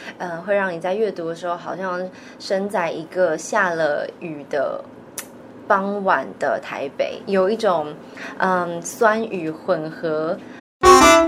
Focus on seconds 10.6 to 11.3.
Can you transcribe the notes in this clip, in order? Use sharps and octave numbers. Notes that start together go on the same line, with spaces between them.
C4 F#4
D4 E4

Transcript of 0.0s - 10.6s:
呃，会让你在阅读的时候好像身在一个下了雨的傍晚的台北，有一种嗯酸雨混合。